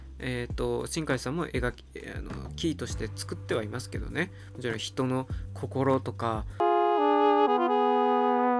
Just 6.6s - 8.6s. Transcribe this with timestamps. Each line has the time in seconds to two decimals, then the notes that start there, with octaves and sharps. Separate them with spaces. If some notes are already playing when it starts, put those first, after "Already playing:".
Already playing: F4 G#4
6.98 D4
7.47 B3 G#4
7.58 F4
7.69 G#4